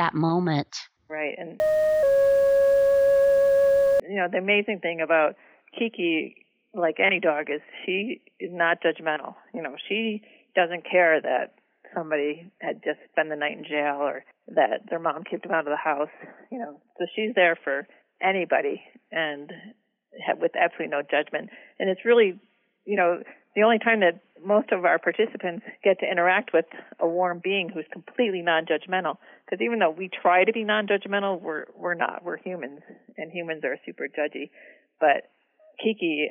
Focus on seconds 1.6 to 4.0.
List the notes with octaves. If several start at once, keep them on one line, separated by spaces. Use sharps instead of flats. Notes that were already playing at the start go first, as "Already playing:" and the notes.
Already playing: D#5
C#5